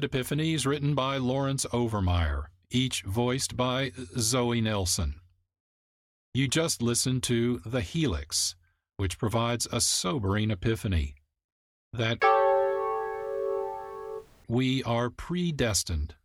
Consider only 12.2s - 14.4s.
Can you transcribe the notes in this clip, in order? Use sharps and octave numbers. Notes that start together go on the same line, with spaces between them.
G4 A4 C#5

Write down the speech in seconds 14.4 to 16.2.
we are predestined